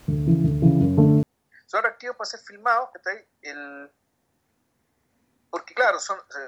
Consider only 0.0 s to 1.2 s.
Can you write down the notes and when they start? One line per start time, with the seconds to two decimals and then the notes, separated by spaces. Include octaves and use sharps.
0.08 D2
0.26 C#3 E3
0.44 D2
0.62 C#3 E3
0.80 F#2
0.98 D3 A3